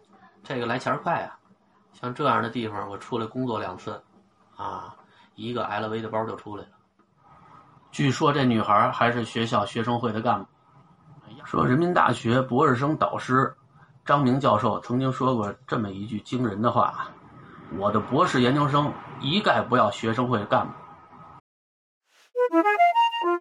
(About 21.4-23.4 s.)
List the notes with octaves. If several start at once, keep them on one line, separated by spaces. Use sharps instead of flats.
B4
E4
G#4
F5
A#5
A#5
F4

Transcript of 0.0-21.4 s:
这个来钱快啊！像这样的地方，我出来工作两次，啊，一个 LV 的包就出来了。据说这女孩还是学校学生会的干部。说人民大学博士生导师张明教授曾经说过这么一句惊人的话：“我的博士研究生一概不要学生会干部。”